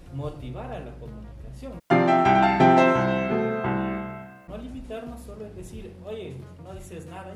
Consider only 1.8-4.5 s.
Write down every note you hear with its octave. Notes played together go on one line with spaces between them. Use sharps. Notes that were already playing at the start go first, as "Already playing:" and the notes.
C3 F3 C4 D5 F5
E5 G5
C2 E5 G5
G5
F5 A5
C3 F3 C4 E5 G5
C5 E5
C2
B2 A3
C2